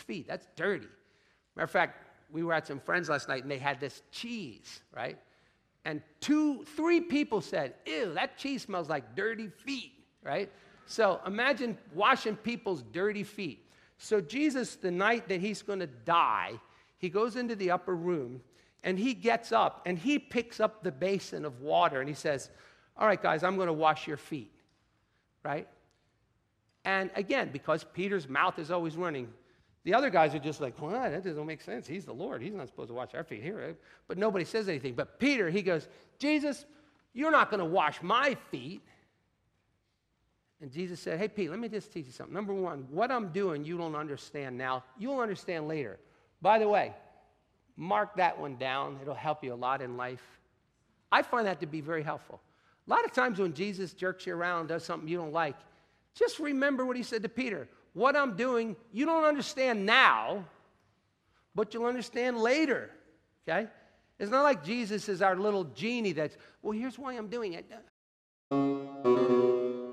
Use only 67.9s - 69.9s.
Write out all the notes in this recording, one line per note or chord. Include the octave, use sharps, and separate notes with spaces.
C#3
B2
C3
B2